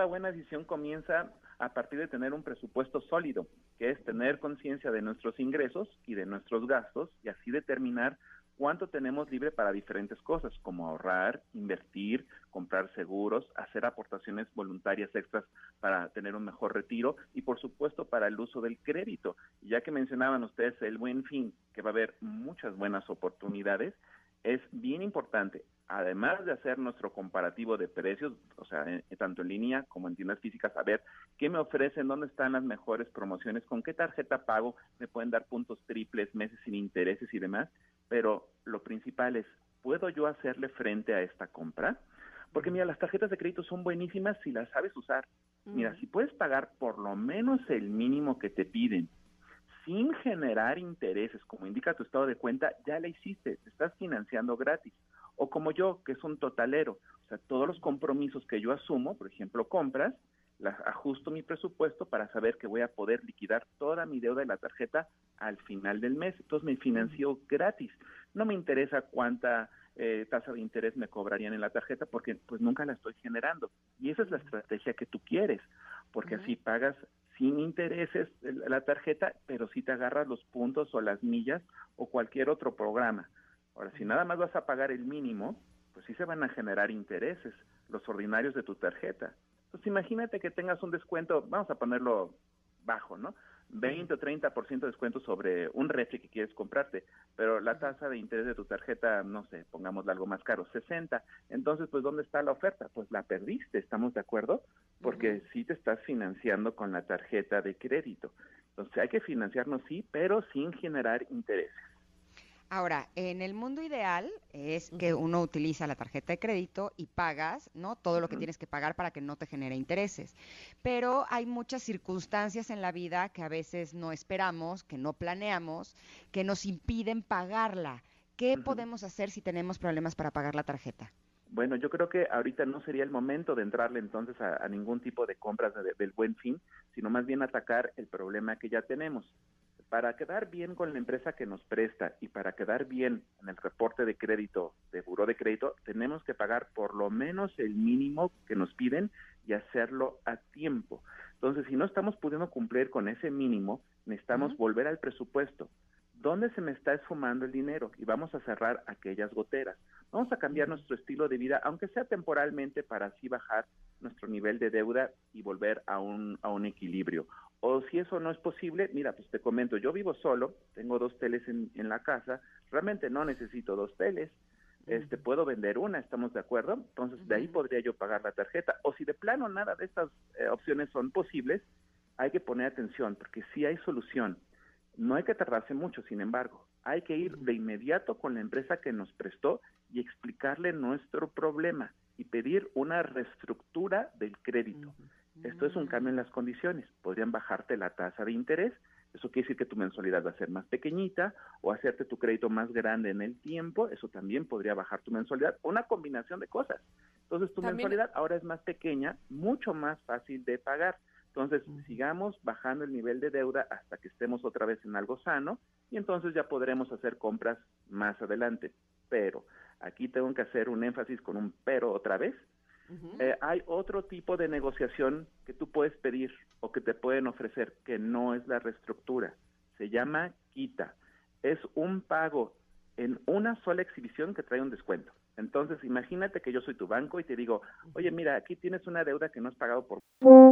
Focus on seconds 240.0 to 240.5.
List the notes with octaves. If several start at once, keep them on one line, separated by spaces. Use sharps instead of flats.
C4